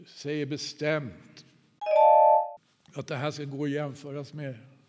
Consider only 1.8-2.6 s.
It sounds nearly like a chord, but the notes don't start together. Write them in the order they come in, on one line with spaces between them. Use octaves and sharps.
G#5 D#5 D5 A5 F5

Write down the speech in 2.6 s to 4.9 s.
att det här ska gå att jämföras med